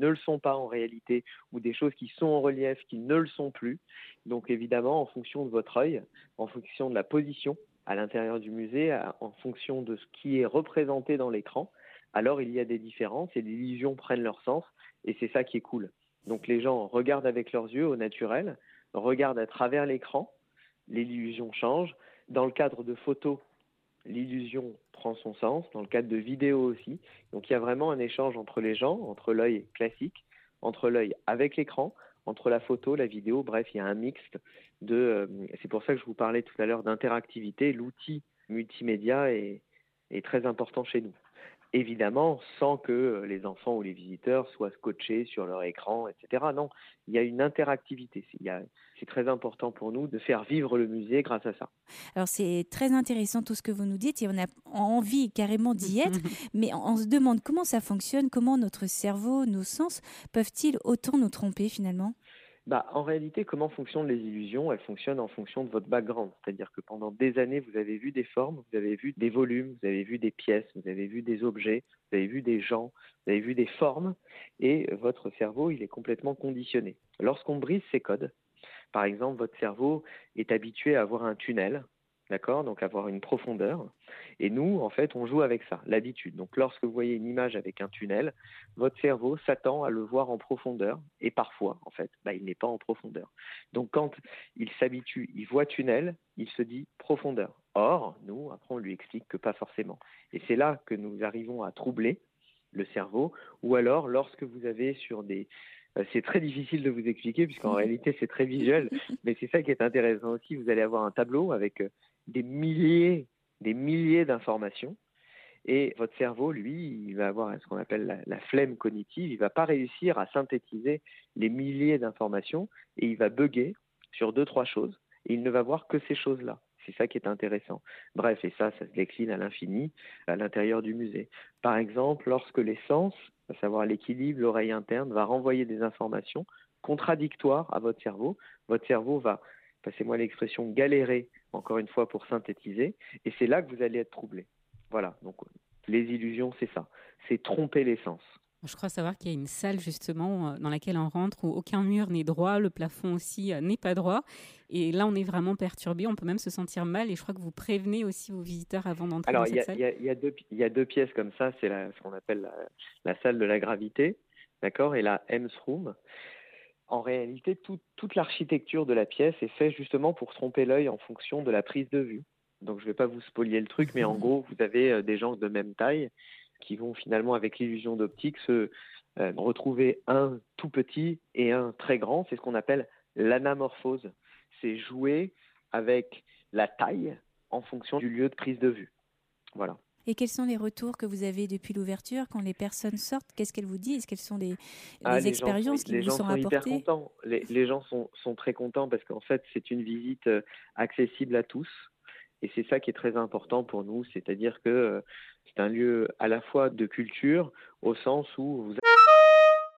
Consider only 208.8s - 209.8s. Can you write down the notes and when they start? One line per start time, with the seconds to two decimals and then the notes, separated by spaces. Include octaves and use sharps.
208.85 A#4
208.96 E6
209.07 D#5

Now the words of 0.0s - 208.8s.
ne le sont pas en réalité, ou des choses qui sont en relief qui ne le sont plus. Donc évidemment, en fonction de votre œil, en fonction de la position, à l'intérieur du musée en fonction de ce qui est représenté dans l'écran. Alors il y a des différences et les illusions prennent leur sens Et c'est ça qui est cool. Donc les gens regardent avec leurs yeux au naturel, regardent à travers l'écran, l'illusion change. Dans le cadre de photos, l'illusion prend son sens, dans le cadre de vidéos aussi. Donc il y a vraiment un échange entre les gens, entre l'œil classique, entre l'œil avec l'écran, entre la photo, la vidéo, bref, il y a un mixte de. Euh, c'est pour ça que je vous parlais tout à l'heure d'interactivité. L'outil multimédia est, est très important chez nous évidemment sans que les enfants ou les visiteurs soient scotchés sur leur écran, etc. Non, il y a une interactivité. C'est très important pour nous de faire vivre le musée grâce à ça. Alors c'est très intéressant tout ce que vous nous dites et on a envie carrément d'y être, mais on se demande comment ça fonctionne, comment notre cerveau, nos sens peuvent-ils autant nous tromper finalement? Bah, en réalité, comment fonctionnent les illusions? Elles fonctionnent en fonction de votre background. C'est-à-dire que pendant des années, vous avez vu des formes, vous avez vu des volumes, vous avez vu des pièces, vous avez vu des objets, vous avez vu des gens, vous avez vu des formes, et votre cerveau, il est complètement conditionné. Lorsqu'on brise ces codes, par exemple, votre cerveau est habitué à avoir un tunnel, D'accord? Donc avoir une profondeur. Et nous, en fait, on joue avec ça, l'habitude. Donc lorsque vous voyez une image avec un tunnel, votre cerveau s'attend à le voir en profondeur. Et parfois, en fait, bah, il n'est pas en profondeur. Donc quand il s'habitue, il voit tunnel, il se dit profondeur. Or, nous, après, on lui explique que pas forcément. Et c'est là que nous arrivons à troubler le cerveau. Ou alors, lorsque vous avez sur des euh, c'est très difficile de vous expliquer puisqu'en réalité c'est très visuel, mais c'est ça qui est intéressant aussi. Vous allez avoir un tableau avec euh, des milliers, des milliers d'informations. Et votre cerveau, lui, il va avoir ce qu'on appelle la, flemme cognitive. Il va pas réussir à synthétiser les milliers d'informations et il va bugger sur deux, trois choses. Et il ne va voir que ces choses-là. C'est ça qui est intéressant. Bref, et ça, ça se décline à l'infini à l'intérieur du musée. Par exemple, lorsque les sens, à savoir l'équilibre, l'oreille interne, va renvoyer des informations contradictoires à votre cerveau, votre cerveau va passez-moi l'expression, galérer, encore une fois, pour synthétiser, et c'est là que vous allez être troublé. Voilà, donc les illusions, c'est ça, c'est tromper l'essence. Je crois savoir qu'il y a une salle justement euh, dans laquelle on rentre où aucun mur n'est droit, le plafond aussi euh, n'est pas droit. Et là, on est vraiment perturbé, on peut même se sentir mal. Et je crois que vous prévenez aussi vos visiteurs avant d'entrer dans cette salle. Alors, il y a, deux pièces comme ça. C'est ce qu'on appelle la, la, salle de la gravité, d'accord, et la Hems Room en réalité, toute l'architecture de la pièce est faite justement pour tromper l'œil en fonction de la prise de vue. Donc je ne vais pas vous spolier le truc, mais en gros, vous avez euh, des gens de même taille qui vont finalement, avec l'illusion d'optique, se euh, retrouver un tout petit et un très grand. C'est ce qu'on appelle l'anamorphose. C'est jouer avec la taille en fonction du lieu de prise de vue. Voilà. Et quels sont les retours que vous avez depuis l'ouverture quand les personnes sortent? Qu'est-ce qu'elles vous disent? Quelles sont les, ah, expériences qui vous sont, rapportées les, les, gens sont, sont, très contents parce qu'en fait, c'est une visite euh, accessible à tous. Et c'est ça qui est très important pour nous, c'est-à-dire que euh, c'est un lieu à la fois de culture, au sens où vous